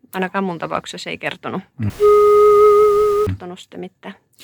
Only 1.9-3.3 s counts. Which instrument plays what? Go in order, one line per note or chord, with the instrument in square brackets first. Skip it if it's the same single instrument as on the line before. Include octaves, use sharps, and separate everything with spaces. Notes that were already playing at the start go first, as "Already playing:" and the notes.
[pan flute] G#4